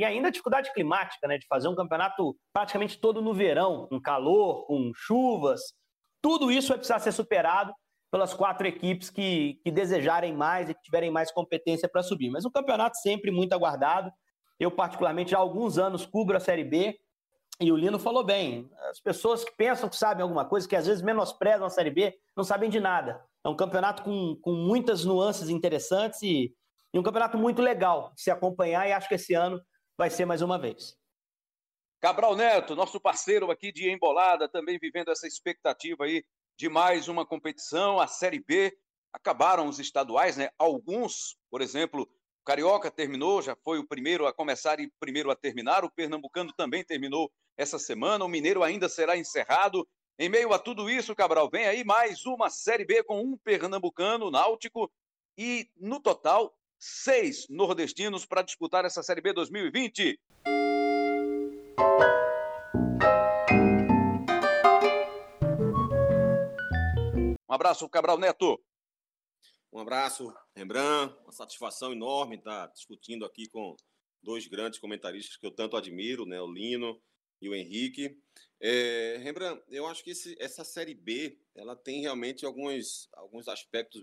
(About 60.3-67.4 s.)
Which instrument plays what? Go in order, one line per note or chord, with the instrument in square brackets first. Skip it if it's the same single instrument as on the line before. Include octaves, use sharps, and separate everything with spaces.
[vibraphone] D4 G#4 [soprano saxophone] F5
[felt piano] G4 C#5 E5 A5 C6
B4 D#5 A#5 B5 F#6 G#6
B1
C5 D#5 G#5 E6 A#6
C2 G#2 G4 F#5 C7 D#7
G2 C3 A#3 A5
[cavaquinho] F4 D#5 F#5 G5
D5 G5
G4 F5 C6 D#6
G#4 D5
[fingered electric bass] C3 D#3 [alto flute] D5
[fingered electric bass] B2 E3 G#3 [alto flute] A4
[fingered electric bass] E2 C3 A#3 [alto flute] C#6
[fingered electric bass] E2 B2 [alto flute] C#5
[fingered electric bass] C3 F3 A3
[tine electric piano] F#6
E2 F#5 A6
A#2 A#4
C2 B3 F4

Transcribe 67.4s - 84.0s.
Um abraço, Cabral Neto. Um abraço, Rembrandt. Uma satisfação enorme estar discutindo aqui com dois grandes comentaristas que eu tanto admiro, né? O Lino e o Henrique. É, Rembrandt, eu acho que esse, essa Série B ela tem realmente alguns, alguns aspectos